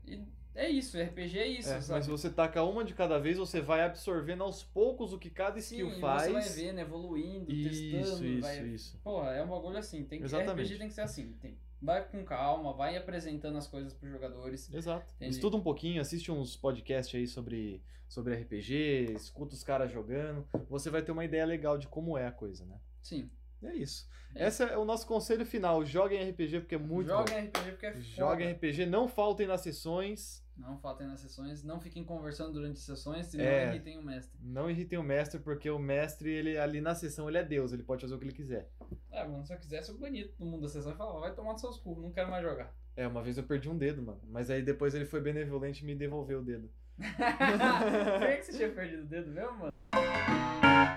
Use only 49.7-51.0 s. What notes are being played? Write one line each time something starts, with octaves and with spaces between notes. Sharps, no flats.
C2 C5
F#1
B2 D#3 D#4
F#2 D3 C#4 A#4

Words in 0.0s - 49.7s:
E é isso, RPG é isso, É, sabe? mas se você taca uma de cada vez, você vai absorvendo aos poucos o que cada Sim, skill e faz. você vai vendo, evoluindo, Isso, testando, isso, vai... isso. Porra, é um bagulho assim, tem que, Exatamente. RPG tem que ser assim, tem... vai com calma, vai apresentando as coisas pros jogadores. Exato. Entendi. Estuda um pouquinho, assiste uns podcasts aí sobre, sobre RPG, escuta os caras jogando. Você vai ter uma ideia legal de como é a coisa, né? Sim. É isso. É. Esse é o nosso conselho final. Joguem RPG porque é muito bom. Joguem RPG porque é foda. Joguem RPG, não faltem nas sessões. Não faltem nas sessões, não fiquem conversando durante as sessões, senão É. irritem o mestre. Não irritem o mestre, porque o mestre, ele ali na sessão, ele é Deus, ele pode fazer o que ele quiser. É, mano, se eu quisesse o bonito no mundo da sessão e falava, vai tomar nos seus cu, não quero mais jogar. É, uma vez eu perdi um dedo, mano. Mas aí depois ele foi benevolente e me devolveu o dedo. Por que, que você tinha perdido o dedo mesmo, mano?